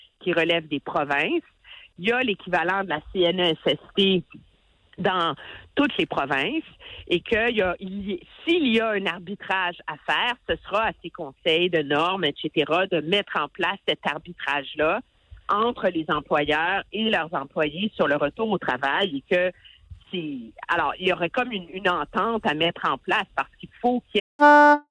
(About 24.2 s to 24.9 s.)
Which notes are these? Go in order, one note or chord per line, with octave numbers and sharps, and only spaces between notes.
D4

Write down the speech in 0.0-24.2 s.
qui relèvent des provinces, il y a l'équivalent de la CNESST dans toutes les provinces et que s'il y a un arbitrage à faire, ce sera à ces conseils de normes, etc., de mettre en place cet arbitrage-là entre les employeurs et leurs employés sur le retour au travail et que alors il y aurait comme une, entente à mettre en place parce qu'il faut qu'il